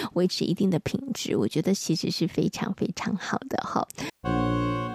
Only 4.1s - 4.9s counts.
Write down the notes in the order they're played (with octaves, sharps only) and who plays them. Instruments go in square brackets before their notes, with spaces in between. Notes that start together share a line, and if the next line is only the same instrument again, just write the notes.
[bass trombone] A#1 [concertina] C5 C#5 F#5